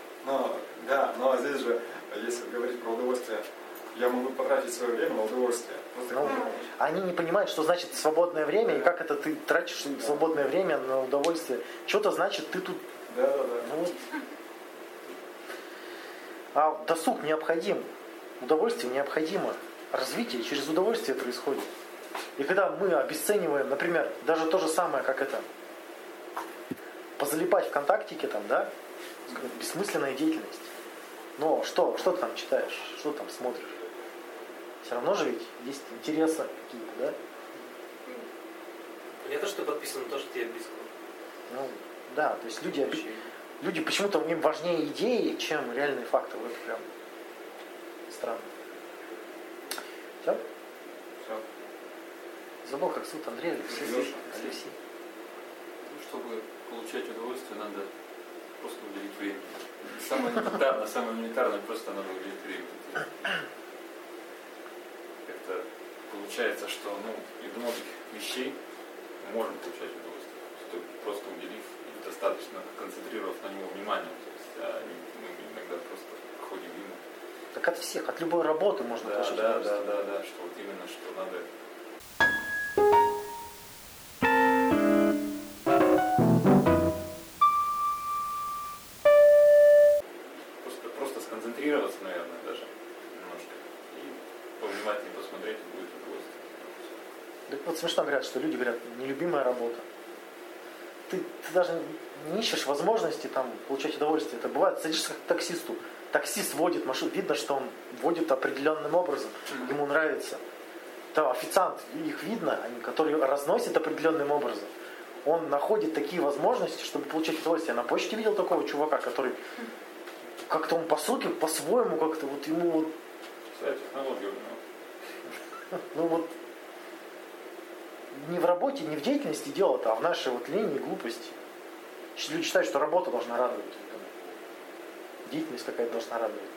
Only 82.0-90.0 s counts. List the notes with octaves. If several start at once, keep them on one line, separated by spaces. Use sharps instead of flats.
G#6
G#4
A#5
C4 A#4 A5
G#3 D4 E4
E4 G4 C#5 E5 F5 E6
D#4 F#4 C5 C#5
F#5
B2 E3 A3
D3 F#3 G3 B3 C4
F2 E4 B4 D#5
D6
D5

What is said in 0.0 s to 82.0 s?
Но, да, но здесь же, если говорить про удовольствие, я могу потратить свое время на удовольствие. Просто Ну, они не понимают, что значит свободное время и как это ты тратишь свободное время на удовольствие. Что-то значит ты тут Да, да, да. Ну вот. А досуг необходим, удовольствие необходимо. Развитие через удовольствие происходит. И когда мы обесцениваем, например, даже то же самое, как это, позалипать ВКонтактике там, да, бессмысленная деятельность. Но что, что ты там читаешь, что ты там смотришь? Все равно же ведь есть интересы какие-то, да? Понятно, что подписан на то, что тебе близко. Ну, да, то есть люди, люди почему-то им важнее идеи, чем реальные факты. Вот это прям странно. Все? Всё. Забыл, как зовут Андрей Алексей. Алексей. Ну, чтобы получать удовольствие, надо просто уделить время. Самое элементарное, самое элементарное, просто надо уделить время. Как-то получается, что ну, из многих вещей мы можем получать удовольствие, просто уделив достаточно концентрировав на него внимание. То есть, а мы иногда просто проходим мимо. Так от всех, от любой работы можно Да, получить да, да, да, да, что вот именно, что надо